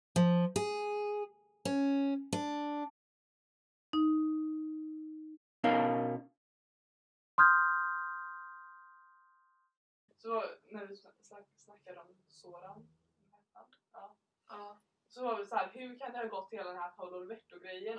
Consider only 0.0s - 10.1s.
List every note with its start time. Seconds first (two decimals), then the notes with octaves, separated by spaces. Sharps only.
0.16 F3
0.56 G#4
1.65 C#4
2.33 D4
3.93 D#4
5.64 B2 C#4 D#4 A#4 F5
7.38 C6 D#6 F6 G6 G#6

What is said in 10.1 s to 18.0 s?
Så när vi snack, snack, snackade om Soran, ja. Ja. så var vi så här, hur kan det ha gått hela den här Paolo Roberto-grejen